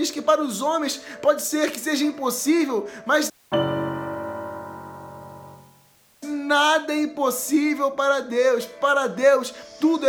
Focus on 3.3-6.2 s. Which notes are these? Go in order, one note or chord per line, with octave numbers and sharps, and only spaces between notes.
F#1 A2 D5 F#7